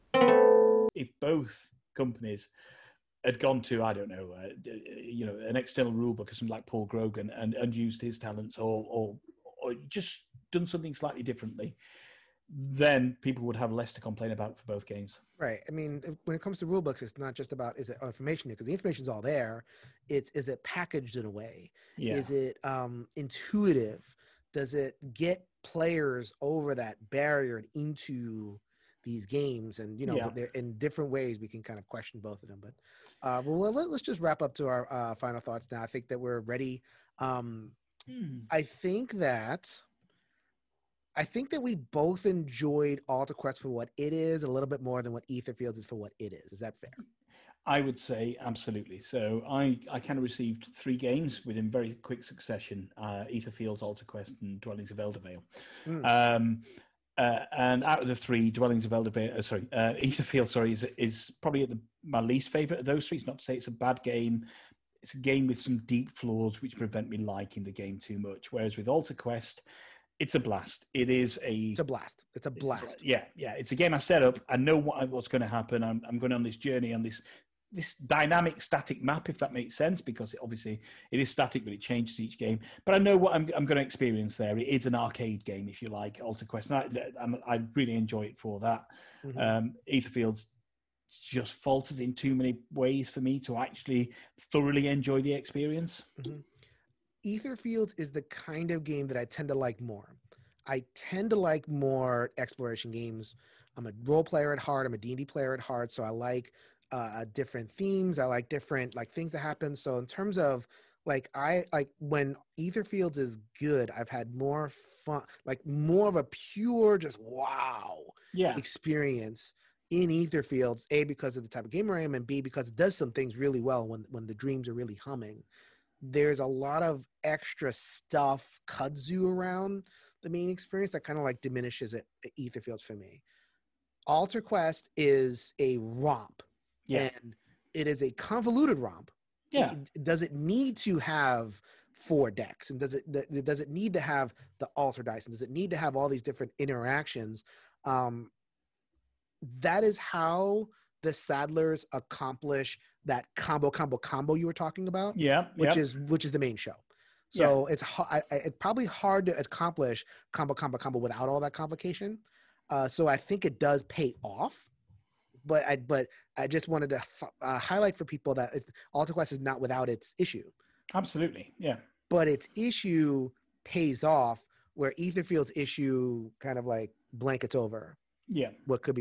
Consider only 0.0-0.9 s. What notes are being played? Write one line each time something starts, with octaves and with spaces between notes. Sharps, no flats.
C4
B3
A3